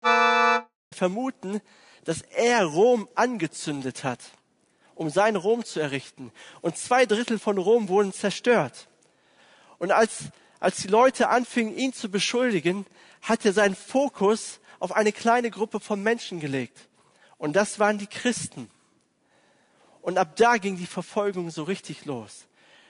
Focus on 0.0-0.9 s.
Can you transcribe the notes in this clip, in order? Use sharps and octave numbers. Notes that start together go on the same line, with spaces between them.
A#3 B4 A5 D6 E6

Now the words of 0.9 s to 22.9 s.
vermuten, dass er Rom angezündet hat, um sein Rom zu errichten. Und zwei Drittel von Rom wurden zerstört. Und als als die Leute anfingen, ihn zu beschuldigen, hat er seinen Fokus auf eine kleine Gruppe von Menschen gelegt. Und das waren die Christen. Und ab da ging die Verfolgung so richtig los.